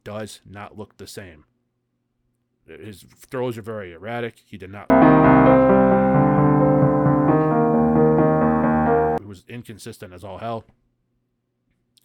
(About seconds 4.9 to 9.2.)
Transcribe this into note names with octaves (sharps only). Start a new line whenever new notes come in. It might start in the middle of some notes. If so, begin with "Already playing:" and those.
Already playing: C2 C3 A#3
D#3
C2
C4
G3
G3
D3
D3
C4
D3
D3
D#3
A#3
D#2
D#3
D#3
D#2
D#2
A#3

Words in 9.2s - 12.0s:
He was inconsistent as all hell.